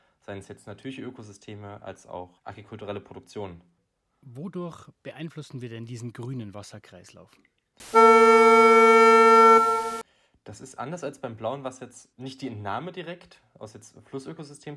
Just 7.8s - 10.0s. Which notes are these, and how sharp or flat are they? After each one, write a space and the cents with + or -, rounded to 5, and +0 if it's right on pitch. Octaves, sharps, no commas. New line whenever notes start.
A#3 +0 A4 +40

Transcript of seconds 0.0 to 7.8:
seien es jetzt natürliche Ökosysteme als auch agrikulturelle Produktion. Wodurch beeinflussen wir denn diesen grünen Wasserkreislauf?